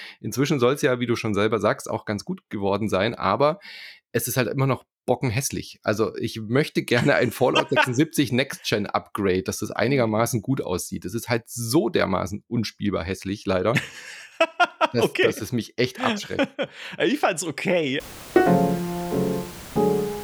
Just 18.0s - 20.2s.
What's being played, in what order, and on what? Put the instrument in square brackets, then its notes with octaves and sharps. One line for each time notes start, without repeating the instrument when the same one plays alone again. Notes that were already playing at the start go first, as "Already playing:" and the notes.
[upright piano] F#4
C#3 F3 F#3 A3 F4
C#3 F#3 A3
D3 F#3 G#3 A3 G#4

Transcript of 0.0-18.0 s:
Inzwischen soll es ja, wie du schon selber sagst, auch ganz gut geworden sein. Aber es ist halt immer noch bockenhässlich. Also ich möchte gerne ein Fallout 76 Next Gen Upgrade, dass das einigermaßen gut aussieht. Das ist halt so dermaßen unspielbar hässlich, leider. dass, okay. dass es mich echt abschreckt. ich fand's okay.